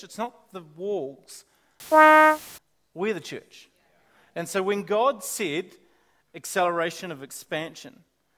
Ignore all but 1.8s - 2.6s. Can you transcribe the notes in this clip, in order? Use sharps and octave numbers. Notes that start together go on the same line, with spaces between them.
D#4